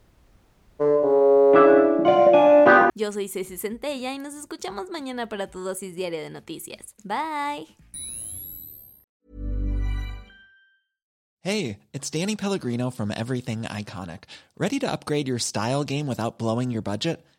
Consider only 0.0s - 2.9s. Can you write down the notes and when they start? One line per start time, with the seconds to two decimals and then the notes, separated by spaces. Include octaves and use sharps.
0.80 D3
1.03 C#3
1.53 D4 E4 E5
2.05 F4 D5 F#5
2.33 D4 G#5
2.66 B3 F4 G4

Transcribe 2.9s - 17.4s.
Yo soy Ceci Centella y nos escuchamos mañana para tu dosis diaria de noticias. Bye. Hey, it's Danny Pellegrino from Everything Iconic. Ready to upgrade your style game without blowing your budget?